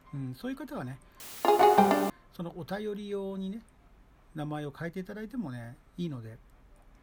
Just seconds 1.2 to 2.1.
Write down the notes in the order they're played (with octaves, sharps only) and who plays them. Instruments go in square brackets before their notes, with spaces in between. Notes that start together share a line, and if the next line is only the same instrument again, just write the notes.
[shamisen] F4 G#4
[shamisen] G3 F#4 G#4 [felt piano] F#5
[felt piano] G3 [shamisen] C5 G5
[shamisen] D4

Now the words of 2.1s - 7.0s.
そのお便り用にね名前を変えていただいてもねいいので